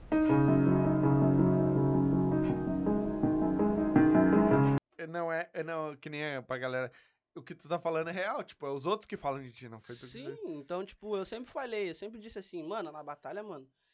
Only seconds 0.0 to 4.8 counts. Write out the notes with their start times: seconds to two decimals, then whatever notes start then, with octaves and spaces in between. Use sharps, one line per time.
0.12 D#4
0.29 C#3
0.48 F#2
0.67 F#3
0.85 D#4
1.03 C#3
1.22 F#2
1.39 F#3
1.58 D#4
1.76 C#3
1.94 F#2
2.13 F#3
2.32 D#4
2.50 D#3
2.67 F#2
2.86 G#3
3.04 D#4
3.23 D#3
3.42 F#2
3.59 G#3
3.78 D#4
3.96 D#3
4.15 F#2
4.32 G#3
4.51 C#3